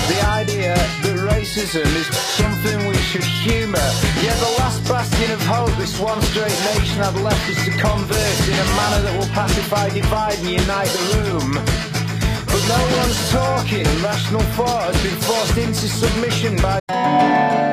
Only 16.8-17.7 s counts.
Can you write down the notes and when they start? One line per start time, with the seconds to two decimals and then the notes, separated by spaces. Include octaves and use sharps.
16.89 F#3 B3
17.04 D3
17.19 F3 A3 D4
17.35 D3
17.50 F3 A3 D4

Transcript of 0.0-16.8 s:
the idea that racism is something we should humour. Yeah, the last bastion of hope this one straight nation had left to converse in a manner that will pacify, divide and unite the room. But no one's talking, rational thought has been forced into submission by